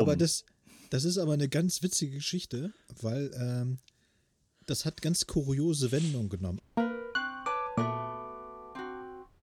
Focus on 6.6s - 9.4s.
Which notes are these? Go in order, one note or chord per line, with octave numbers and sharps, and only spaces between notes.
A#3 A#4 B4
C4 C#6 F#6
B4 C#5 A5 D6
A#2 A3 B3 F#4 A5 D6
C4 F#4